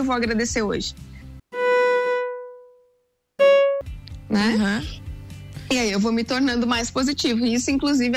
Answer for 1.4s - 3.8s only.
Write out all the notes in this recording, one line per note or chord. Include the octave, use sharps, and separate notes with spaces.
B4
C#5